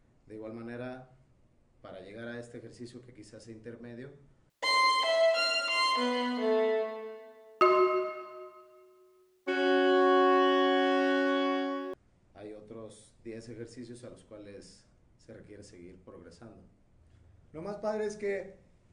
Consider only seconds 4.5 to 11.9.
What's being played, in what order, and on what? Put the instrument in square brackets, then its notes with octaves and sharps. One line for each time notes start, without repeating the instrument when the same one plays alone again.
[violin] C6
E5
F6
C6
B3
A3
[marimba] F#4 D#5 C6
[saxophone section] C#4 F#4